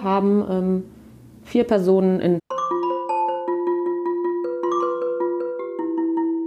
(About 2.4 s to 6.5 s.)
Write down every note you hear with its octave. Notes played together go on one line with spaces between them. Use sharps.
C5 C6
D6
F4
B5
C5
C5 A5
C5
F4
F4
F4
F4
F4
B4
F4 C6
D6
B4 C6
B4
F4
B4
G4
E4
E4
E4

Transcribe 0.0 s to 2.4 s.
haben ähm, vier Personen in